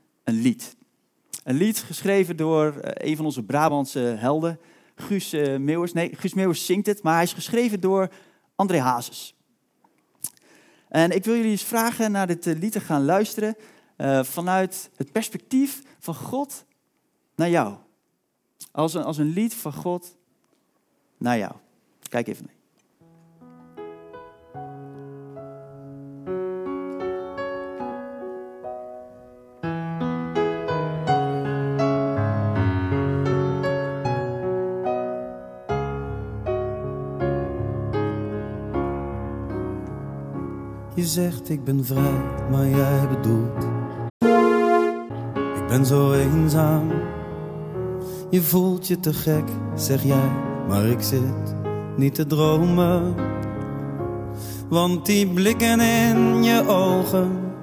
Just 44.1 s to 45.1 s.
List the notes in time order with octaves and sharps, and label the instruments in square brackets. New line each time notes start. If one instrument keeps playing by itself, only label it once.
[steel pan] A#3 A4 [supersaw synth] F4 [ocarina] G#4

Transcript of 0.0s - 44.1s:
een lied. Een lied geschreven door eh, een van onze Brabantse helden, Guus eh, Meeuwers. Nee, Guus Meeuwers zingt het, maar hij is geschreven door André Hazes. En ik wil jullie eens vragen naar dit eh, lied te gaan luisteren vanuit het perspectief van God naar jou. Als een, als een lied van God naar jou. Kijk even mee. Zegt ik ben vrij, maar jij bedoelt